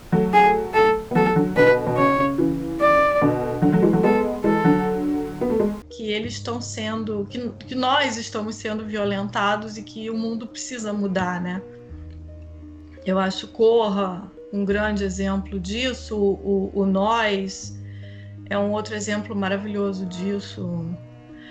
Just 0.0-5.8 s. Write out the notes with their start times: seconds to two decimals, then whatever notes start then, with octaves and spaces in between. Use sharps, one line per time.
0.12 F#3 A3
0.33 G#4
0.74 A4
1.11 B3
1.15 F#3 A3 A4
1.36 D3 F#3
1.56 B2 D3 B4
1.87 B2
1.97 C#3 C#5
2.18 C#3
2.38 C#3 E3
2.80 D5
3.22 B2 D3
3.62 D3 F#3
3.72 F#3 A3
3.82 E3 G#3
3.92 F#3 A3
4.03 G#3 B3 A4
4.44 E3 G#3 A4
4.64 D3 F#3
5.41 B3
5.50 A3
5.60 G#3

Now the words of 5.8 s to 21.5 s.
Que eles estão sendo, que, que nós estamos sendo violentados e que o mundo precisa mudar, né? Eu acho Corra um grande exemplo disso, o, o, Nós é um outro exemplo maravilhoso disso.